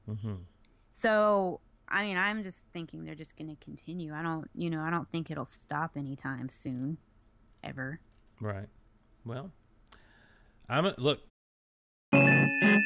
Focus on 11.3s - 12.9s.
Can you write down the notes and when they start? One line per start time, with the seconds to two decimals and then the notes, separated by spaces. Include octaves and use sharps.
12.13 A2 C#3 F#3 C#4 D#7 E7
12.27 A6 D#7
12.62 F#3 G#3 G#4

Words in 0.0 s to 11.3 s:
Mm-hmm. So, I mean, I'm just thinking they're just going to continue. I don't, you know, I don't think it'll stop anytime soon, ever. Right. Well, I'm a, look.